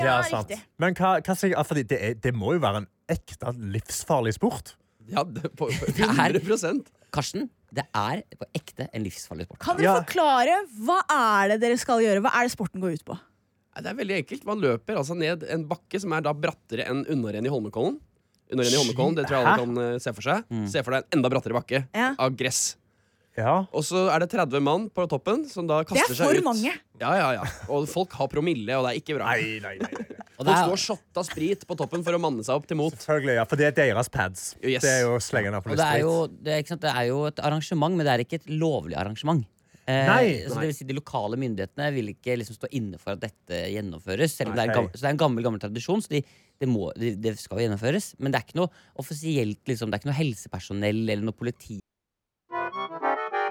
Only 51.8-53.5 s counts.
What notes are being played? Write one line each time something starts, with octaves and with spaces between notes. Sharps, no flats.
F#2 C3 F4 B4
C3 G3 C#6
D3 E3 E4
C#4 D#4 F4 G4 A4
F#4 A4 D#5
F#4 G#4 A#4 D5 G5 G#5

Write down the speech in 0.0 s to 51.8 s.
Ja, sant. riktig. Men hva, hva ja, det, er, det må jo være en ekte livsfarlig sport. Ja, det, på, på 100 Karsten, det er på ekte en livsfarlig sport. Kan dere Ja. forklare hva er det dere skal gjøre? Hva er det sporten går ut på? Nei, Det er veldig enkelt. Man løper altså ned en bakke som er da brattere enn unnarenn i Holmenkollen. Unnarenn i Holmenkollen, det tror jeg alle Hæ? kan eh, se for seg. Se for deg en enda brattere bakke Ja. av gress. Ja. Og så er det 30 mann på toppen som da Det er kaster seg for ut. mange. Ja, ja, ja. Og folk har promille, og det er ikke bra. Nei, nei, nei, nei. Og det er, står shotta sprit på toppen for å manne seg opp til mot. Selvfølgelig, ja, for det er deres pads. Yes. Det er jo det er jo, det, er, ikke sant, det er jo et arrangement, men det er ikke et lovlig arrangement. Eh, Nei. så det vil si De lokale myndighetene vil ikke liksom stå inne for at dette gjennomføres. Selv om Nei. det er gammel, så det er en gammel gammel tradisjon, så de, det, må, de, det skal gjennomføres. Men det er ikke noe offisielt liksom, Det er ikke noe helsepersonell eller noe politi